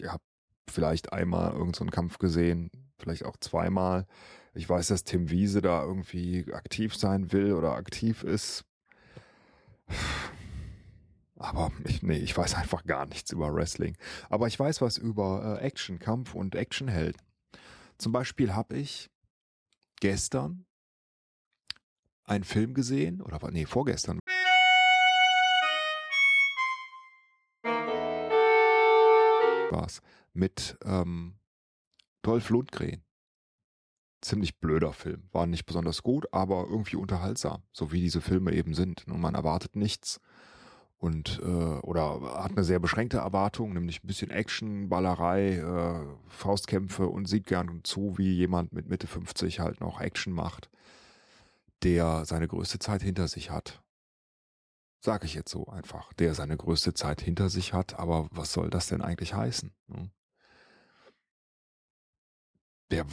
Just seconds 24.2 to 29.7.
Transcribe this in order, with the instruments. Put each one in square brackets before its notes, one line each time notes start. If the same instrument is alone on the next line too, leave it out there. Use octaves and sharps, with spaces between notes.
[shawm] F#4
F#5
D#5
C#6
C6
[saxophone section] D#3 E3 A#3
E2 B3 D#4 A4 E5
F#4 G4 A4
C#3 F#4 G4 A#4